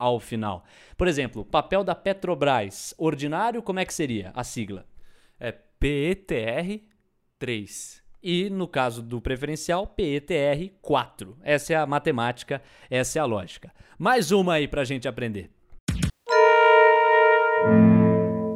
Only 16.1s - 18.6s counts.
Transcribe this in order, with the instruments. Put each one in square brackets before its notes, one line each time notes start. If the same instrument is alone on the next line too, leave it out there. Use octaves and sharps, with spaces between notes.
[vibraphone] A4 D#5 B5 [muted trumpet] A#4
[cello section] F2 A2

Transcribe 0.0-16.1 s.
ao final. Por exemplo, papel da Petrobras, ordinário, como é que seria a sigla? É PETR 3 e no caso do preferencial, PETR 4. Essa é a matemática, essa é a lógica. Mais uma aí para a gente aprender.